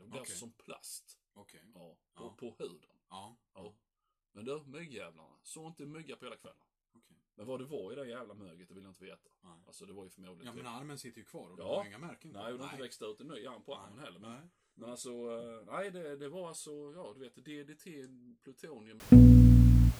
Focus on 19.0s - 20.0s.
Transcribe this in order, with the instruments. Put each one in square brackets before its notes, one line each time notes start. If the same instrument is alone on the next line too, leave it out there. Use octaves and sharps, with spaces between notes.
[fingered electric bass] A#1 B3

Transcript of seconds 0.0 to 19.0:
Det blev alltså som plast. Okej. Ja, på, Ja. på huden. Ja. Ja. Men du, myggjävlarna. Så inte mygga på hela kvällen. Okej. Men vad det var i det jävla möget, det vill jag inte veta. Nej. Alltså det var ju förmodligen... Ja, men armen sitter ju kvar och du Ja. har inga märken Nej, och det har inte växt ut en ny arm på armen heller. Men, Nej. Men alltså, eh, nej det, det var alltså, ja du vet, DDT, plutonium.